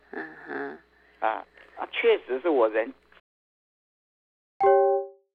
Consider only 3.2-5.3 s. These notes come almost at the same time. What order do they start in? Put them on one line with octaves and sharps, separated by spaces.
G5 G4 C#5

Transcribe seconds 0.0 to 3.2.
嗯哼。啊啊，确实是我人